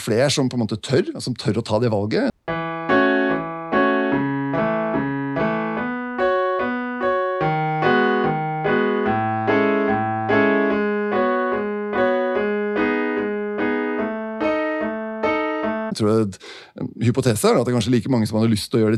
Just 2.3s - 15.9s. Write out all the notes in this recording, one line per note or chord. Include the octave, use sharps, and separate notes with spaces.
E3
A3 C#4 F#4 C#5
E3
A3 C#4 F#4 C#5
C#3
E3 A3
C#3
E3 A3
B3
F#4 C#5
B3
F#4 C#5
D#3
G#3 B3 F#4
D#3
G#3 B3 F#4
A2
G#3 C#4 E4 A4
A2
G#3 C#4 E4 A4
G#3
B3 F#4 C#5
G#3
B3 F#4 C#5
G#3
B3 D#4 G#4
G#3
B3 D#4 G#4
A3
D#4 A4 D#5
A3
D#4 A4 D#5
A3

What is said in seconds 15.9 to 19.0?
Jeg tror det, En hypotese er at det er kanskje like mange som hadde lyst til å gjøre